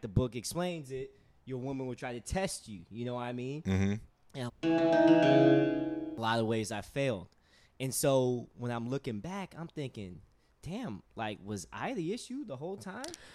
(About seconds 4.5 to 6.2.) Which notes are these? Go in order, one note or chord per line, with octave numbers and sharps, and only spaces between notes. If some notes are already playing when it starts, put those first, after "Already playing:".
E3
E3
D#4
E3
C#3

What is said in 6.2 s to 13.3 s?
lot of ways, I failed. And so when I'm looking back, I'm thinking, damn, like was I the issue the whole time?